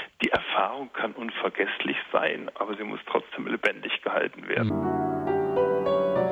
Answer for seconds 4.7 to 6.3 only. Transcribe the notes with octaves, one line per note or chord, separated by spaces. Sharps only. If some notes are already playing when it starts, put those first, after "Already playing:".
Already playing: F#2 D3 G3 A#3 E4
F#4
G4
B4
C#5
F#3 D5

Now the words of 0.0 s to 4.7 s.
Die Erfahrung kann unvergesslich sein, aber sie muss trotzdem lebendig gehalten werden.